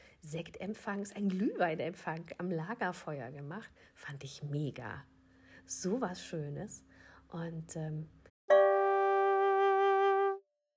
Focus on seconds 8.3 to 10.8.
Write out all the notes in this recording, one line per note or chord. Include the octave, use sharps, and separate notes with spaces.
G4 D5 F5 C#6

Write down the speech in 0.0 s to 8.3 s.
Sektempfangs einen Glühweinempfang am Lagerfeuer gemacht. Fand ich mega. So was Schönes. Und ähm,